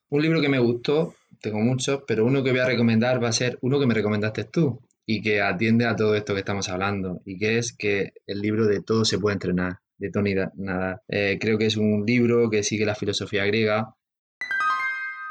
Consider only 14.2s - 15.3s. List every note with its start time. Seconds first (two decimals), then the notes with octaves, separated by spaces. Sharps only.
14.41 B6
14.51 G6
14.60 D#6
14.70 C6
14.80 C7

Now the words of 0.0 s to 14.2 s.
Un libro que me gustó, tengo muchos, pero uno que voy a recomendar va a ser uno que me recomendaste tú y que atiende a todo esto que estamos hablando y que es que el libro de Todo se puede entrenar de Tony Nada. Eh, creo que es un libro que sigue la filosofía griega